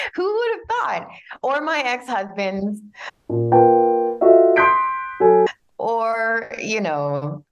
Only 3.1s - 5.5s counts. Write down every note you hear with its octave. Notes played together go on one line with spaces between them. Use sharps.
A#2
A#3 F4 B4 G5
F4 F#4 A4 D#5 E5
C6 D#6 F#6 G6 B6 D7
F#3 A4 G#5